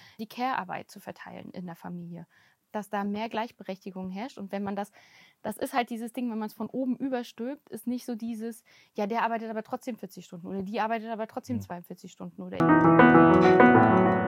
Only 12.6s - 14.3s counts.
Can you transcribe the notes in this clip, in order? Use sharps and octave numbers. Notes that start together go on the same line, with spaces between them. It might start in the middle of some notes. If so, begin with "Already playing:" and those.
Already playing: E3 B3
D#4
E3
B3
E3
F#3
F#4
B3
A2
F#3
F#4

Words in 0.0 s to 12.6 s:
die Care-Arbeit zu verteilen in der Familie dass da mehr Gleichberechtigung herrscht. Und wenn man das, das ist halt dieses Ding, wenn man es von oben überstülpt, ist nicht so dieses, ja, der arbeitet aber trotzdem 40 Stunden oder die arbeitet aber trotzdem 42 Stunden oder